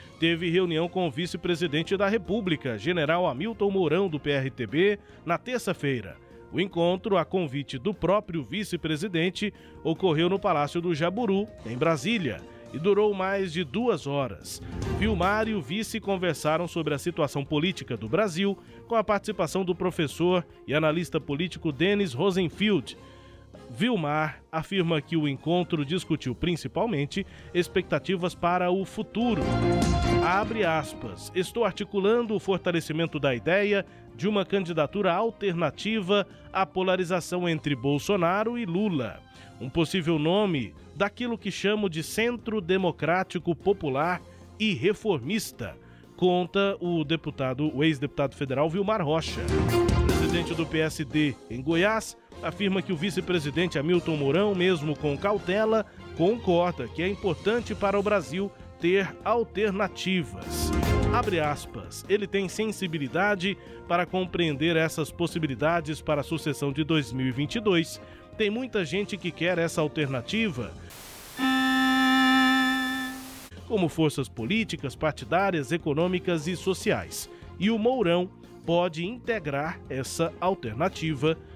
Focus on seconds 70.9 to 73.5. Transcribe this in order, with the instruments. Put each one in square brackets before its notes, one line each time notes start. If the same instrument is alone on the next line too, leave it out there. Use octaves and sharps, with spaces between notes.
[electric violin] C4 A6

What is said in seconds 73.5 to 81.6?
como forças políticas, partidárias, econômicas e sociais. E o Mourão pode integrar essa alternativa,